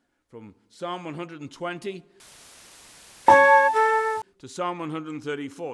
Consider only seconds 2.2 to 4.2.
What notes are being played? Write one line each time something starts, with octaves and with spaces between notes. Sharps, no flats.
C#5 A5
A4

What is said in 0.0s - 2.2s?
from Psalm 120